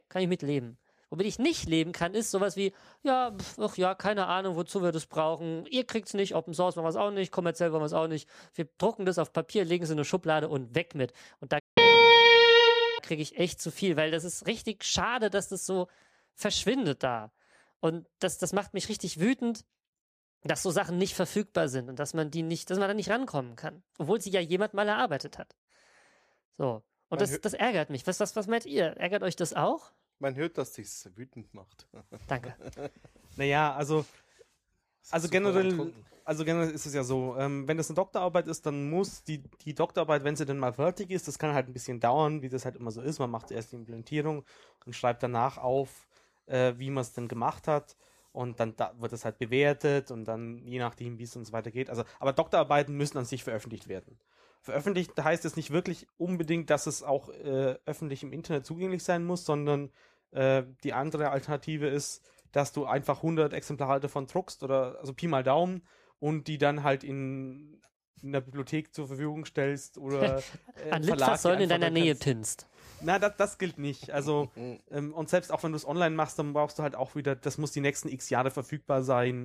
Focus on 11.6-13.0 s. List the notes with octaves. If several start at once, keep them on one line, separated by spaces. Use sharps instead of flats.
A#4